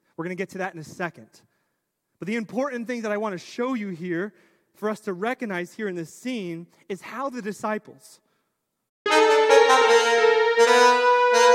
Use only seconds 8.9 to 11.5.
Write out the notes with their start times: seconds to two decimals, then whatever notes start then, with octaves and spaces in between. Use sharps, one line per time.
9.06 G#4
9.10 D#4 A4
9.29 D4
9.49 C#4 A#4
9.69 C4
9.81 A4
9.88 A#3 A#4
10.18 A4
10.28 A#4
10.59 A#3
10.67 B3 B4
11.33 A#3